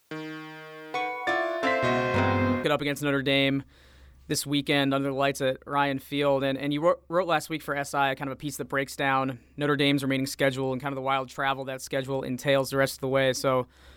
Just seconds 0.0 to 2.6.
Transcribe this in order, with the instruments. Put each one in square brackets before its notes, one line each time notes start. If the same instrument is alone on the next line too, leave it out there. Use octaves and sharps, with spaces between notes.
[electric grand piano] D#3
[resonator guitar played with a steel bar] B4 [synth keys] F#5 C#6
[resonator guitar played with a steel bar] E4 D5 [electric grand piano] F4 A6
[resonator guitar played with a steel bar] C4 D4 E4 [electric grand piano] A4 F5 B6 [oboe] C5
[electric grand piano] C#2 F#4 D#5 [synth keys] B2
[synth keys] G2 B3 C4 [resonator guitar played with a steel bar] A#2 E3 G#3